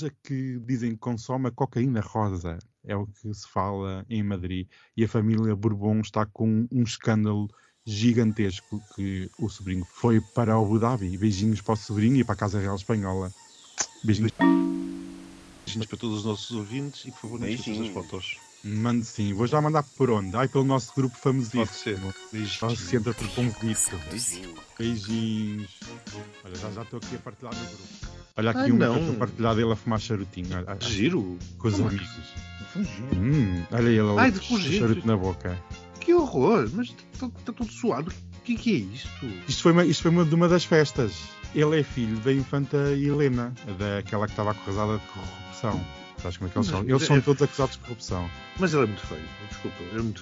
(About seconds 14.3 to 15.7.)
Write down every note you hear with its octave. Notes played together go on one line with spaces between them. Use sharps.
F#3 C#4 E4